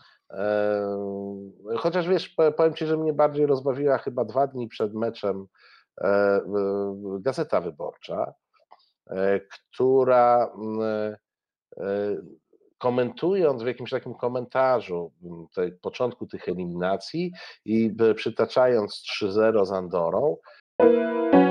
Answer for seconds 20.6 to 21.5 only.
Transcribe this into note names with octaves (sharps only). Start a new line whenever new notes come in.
A#3 E4 B4
F#3 C#4 F#4 B4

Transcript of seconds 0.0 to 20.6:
E, Chociaż wiesz, po- powiem Ci, że mnie bardziej rozbawiła chyba dwa dni przed meczem e, Gazeta Wyborcza, e, która mm, e, komentując w jakimś takim komentarzu m, te, początku tych eliminacji i e, przytaczając 3-0 z Andorą,